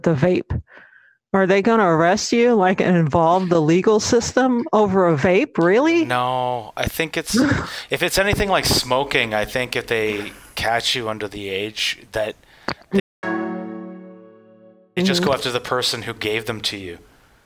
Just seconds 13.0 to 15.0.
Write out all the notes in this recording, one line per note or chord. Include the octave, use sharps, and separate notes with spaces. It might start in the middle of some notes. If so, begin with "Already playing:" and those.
A2 F#3 C#5